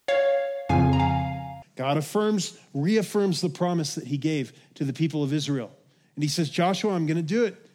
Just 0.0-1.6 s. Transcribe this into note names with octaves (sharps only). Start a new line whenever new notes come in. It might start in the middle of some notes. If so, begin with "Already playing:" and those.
C#5 F5
F2 C#3 F3 F5 G#5
A#5
F5 G#5